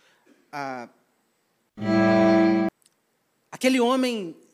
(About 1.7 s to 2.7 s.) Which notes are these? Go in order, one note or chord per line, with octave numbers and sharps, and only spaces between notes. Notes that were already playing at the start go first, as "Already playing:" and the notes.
A2 G3 E4